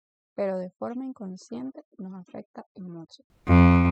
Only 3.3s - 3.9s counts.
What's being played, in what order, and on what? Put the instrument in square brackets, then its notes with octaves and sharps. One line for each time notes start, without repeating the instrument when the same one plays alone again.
[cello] F2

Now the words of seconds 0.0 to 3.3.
pero de forma inconsciente nos afecta mucho.